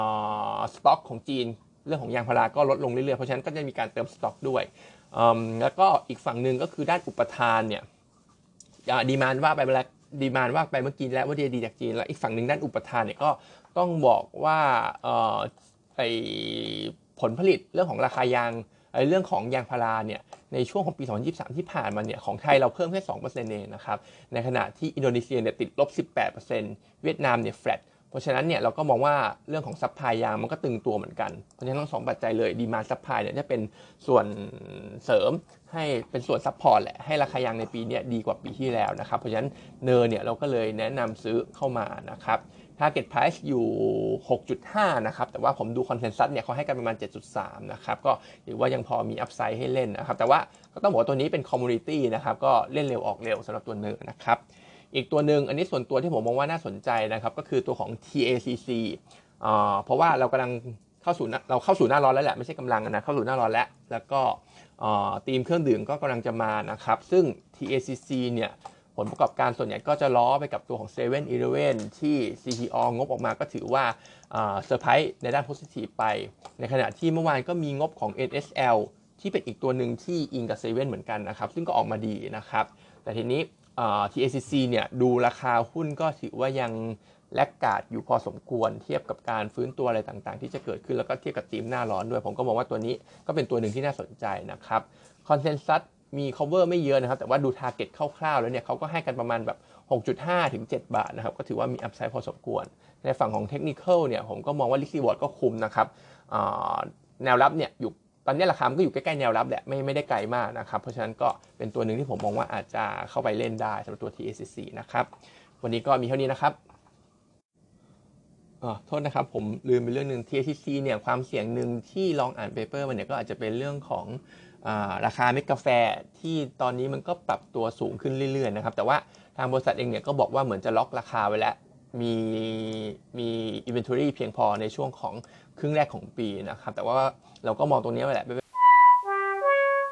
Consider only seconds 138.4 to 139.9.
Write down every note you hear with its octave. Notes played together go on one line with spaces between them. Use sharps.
B5
G4
C#5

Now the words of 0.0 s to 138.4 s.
สต็อกของจีนเรื่องของยางพาราก็ลดลงเรื่อยๆ เพราะฉะนั้นก็จะมีการเติมสต็อกด้วยแล้วก็อีกฝั่งหนึ่งก็คือด้านอุปทานเนี่ย demand ว่าไปแล้ว demand ว่าไปเมื่อกี้แล้วว่าดีดีจากจีนแล้วอีกฝั่งหนึ่งด้านอุปทานเนี่ยก็ ต้องบอกว่าไอผลผลิตเรื่องของราคายางเรื่องของยางพาราเนี่ย ในช่วงของปี 2023 ที่ผ่านมาเนี่ยของไทยเราเพิ่มแค่2%เองนะครับ ในขณะที่อินโดนีเซียเนี่ยติดลบ 18%เวียดนามเนี่ยแฟลตเพราะฉะนั้นเนี่ยเราก็มองว่า เรื่องของ supply ยางมันก็ตึงตัวเหมือนกัน เพราะฉะนั้นทั้งสองปัจจัยเลย demand supply เนี่ยจะเป็น ส่วนเสริม ให้เป็นส่วน support แหละให้ราคายางในปีนี้ดีกว่าปีที่แล้วนะครับเพราะฉะนั้น NER เนี่ยเราก็เลยแนะนำซื้อเข้ามานะครับ Target Price อยู่ 6.5 นะครับ แต่ว่าผมดู Consensus เนี่ยเขาให้กันประมาณ 7.3 นะครับ ก็ ถือว่ายังพอมี upside ให้เล่นนะครับ แต่ว่า ก็ต้องบอกว่าตัวนี้เป็น commodity นะครับ ก็เล่นเร็วออกเร็วสำหรับตัว NER นะครับ อีกตัวหนึ่งอันนี้ส่วนตัวที่ผมมองว่าน่าสนใจนะครับ ก็คือตัวของ TACC เพราะว่าเรากำลังเข้าสู่เราเข้าสู่หน้าร้อนแล้วแหละ ไม่ใช่กำลังนะ เข้าสู่หน้าร้อนแล้ว แล้วก็ทีมเครื่องดื่มก็กำลังจะมานะครับ ซึ่ง TACC เนี่ย ผลประกอบการส่วนใหญ่ก็จะล้อไปกับตัวของ7 e เ e ่ e อที่ CPO งบออกมาก็ถือว่า เซอร์ไพรส์ในด้านโพสิทีฟไป ในขณะที่เมื่อวานก็มีงบของ NSL ที่เป็นอีกตัวหนึ่งที่อิงกับเซเว่นเหมือนกันนะครับ ซึ่งก็ออกมาดีนะครับแต่ทีนี้ TACC เนี่ยดูราคาหุ้นก็ถือว่ายัง แลกกาดอยู่พอสมควรเทียบกับการฟื้นตัวอะไรต่างๆ ที่จะเกิดขึ้นแล้วก็เทียบกับทีมหน้าร้อนด้วย ผมก็มองว่าตัวนี้ก็เป็นตัวหนึ่งที่น่าสนใจนะครับคอนเซนแซส มี cover ไม่เยอะนะครับ แต่ว่าดู target คร่าวๆ แล้วเนี่ยเขาก็ให้กันประมาณแบบ 6.5 ถึง 7 บาทนะครับ ก็ถือว่ามี upside พอสมควร ในฝั่งของ technical เนี่ย ผมก็มองว่า risk reward ก็คุมนะครับ แนวรับเนี่ยอยู่ ตอนนี้ราคาก็อยู่ใกล้ ๆ แนวรับแหละไม่ไม่ได้ไกลมากนะครับ เพราะฉะนั้นก็เป็นตัวหนึ่งที่ผมมองว่าอาจจะเข้าไปเล่นได้สำหรับตัว TACC นะครับ วันนี้ก็มีเท่านี้นะครับ อ๋อโทษนะครับ ผมลืมไปเรื่องหนึ่ง TACC เนี่ยความเสี่ยงหนึ่งที่ลองอ่าน paper มันเนี่ยก็อาจจะเป็นเรื่องของ ราคาเม็ดกาแฟที่ตอนนี้มันก็ปรับตัวสูงขึ้นเรื่อยๆนะครับ แต่ว่าทางบริษัทเองเนี่ยก็บอกว่าเหมือนจะล็อกราคาไว้แล้วมีมี inventory เพียงพอในช่วงของ ครึ่งแรกของปีนะครับ แต่ว่าเราก็มองตรงนี้ไว้แหละ